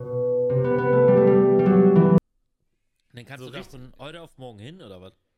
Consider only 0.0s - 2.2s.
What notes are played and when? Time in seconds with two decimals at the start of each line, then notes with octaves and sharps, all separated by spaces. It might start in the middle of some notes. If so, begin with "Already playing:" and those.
Already playing: B2
0.49 C3
0.64 B3
0.78 B3
0.93 A3
1.08 G3
1.17 A3
1.27 G3
1.59 G3
1.66 F#3
1.96 E3